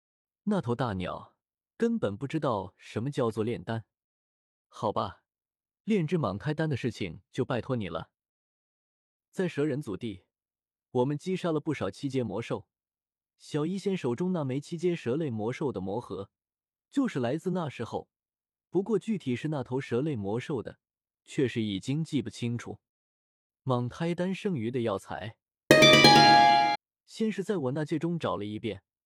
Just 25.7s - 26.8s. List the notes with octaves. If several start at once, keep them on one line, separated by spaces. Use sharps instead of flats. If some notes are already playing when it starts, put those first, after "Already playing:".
D#5
D6
B5
G#5
F5